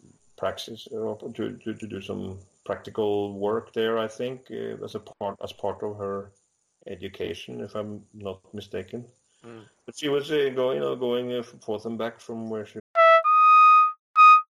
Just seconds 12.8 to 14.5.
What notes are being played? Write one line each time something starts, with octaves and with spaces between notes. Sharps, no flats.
E5
D#6
D#6